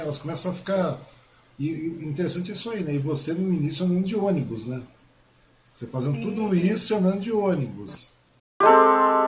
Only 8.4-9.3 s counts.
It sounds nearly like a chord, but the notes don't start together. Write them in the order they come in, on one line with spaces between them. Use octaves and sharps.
G4 G#3 A4 C4